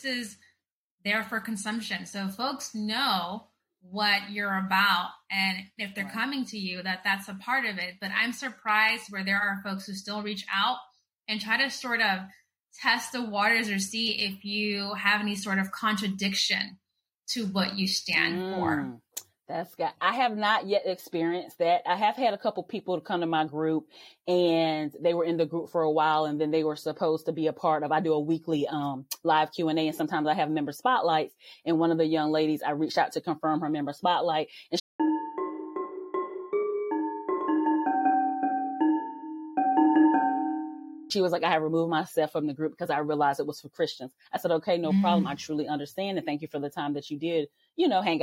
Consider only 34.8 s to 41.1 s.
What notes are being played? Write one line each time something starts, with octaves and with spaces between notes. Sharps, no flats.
D#4
F#4
F#4
F#4
G#4
D#4
F#4
F#4
D#4
D#4
C#4
C#4
C#4
D#4
C#4
D#4
D#4
C#4